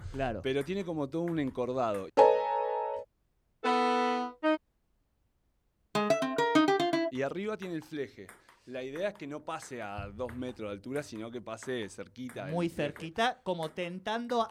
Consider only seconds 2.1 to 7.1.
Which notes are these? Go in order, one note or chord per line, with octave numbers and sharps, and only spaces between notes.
A4 B4 C#5 D#5 G#5 A#5
B3 E4 A4 B4
D#4
G#3
E5
C4
A#4
D#4
G4
F4
E4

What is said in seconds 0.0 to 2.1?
Claro. pero tiene como todo un encordado.